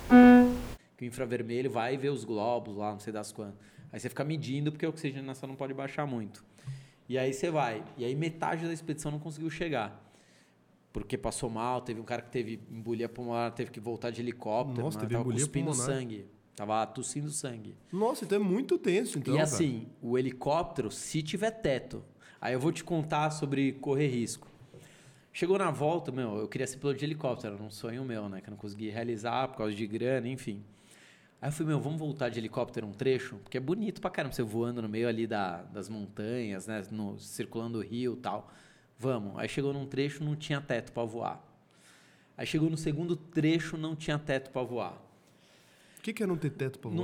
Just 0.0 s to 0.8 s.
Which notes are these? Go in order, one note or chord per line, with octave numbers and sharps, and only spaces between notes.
B3